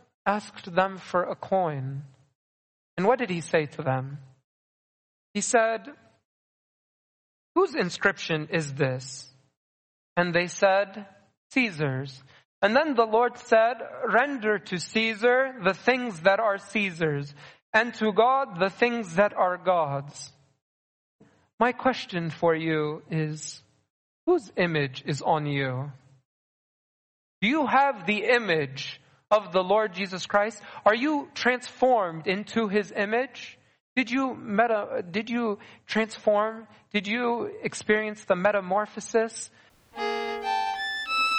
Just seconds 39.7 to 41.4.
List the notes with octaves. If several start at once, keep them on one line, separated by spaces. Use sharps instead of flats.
A#3 G#4
G5 A5
A6
E6